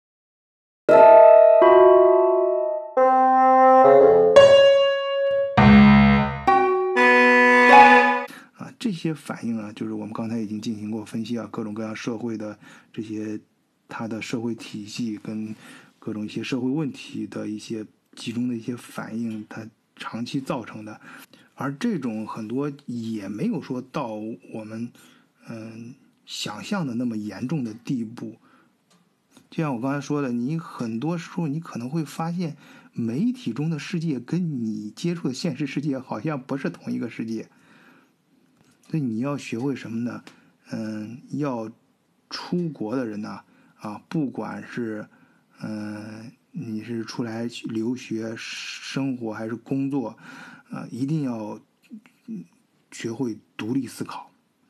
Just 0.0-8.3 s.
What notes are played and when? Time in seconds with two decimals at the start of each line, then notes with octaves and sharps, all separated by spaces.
0.89 A#4 D#5 E5 A5
1.61 F4 F#4 B5
2.97 C4
3.84 C#3
4.00 F2
4.36 C#5
5.57 C#2
6.47 F#4 G5
6.97 B3
7.69 C#5 F#5 G#5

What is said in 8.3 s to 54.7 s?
啊，这些反应啊，就是我们刚才已经进行过分析啊，各种各样社会的这些。它的社会体系跟各种一些社会问题的一些集中的一些反应，它长期造成的，而这种很多也没有说到我们嗯想象的那么严重的地步。就像我刚才说的，你很多时候你可能会发现，媒体中的世界跟你接触的现实世界好像不是同一个世界。所以你要学会什么呢？嗯，要出国的人呢。啊，不管是，嗯，你是出来留学、生活还是工作，啊，一定要学会独立思考，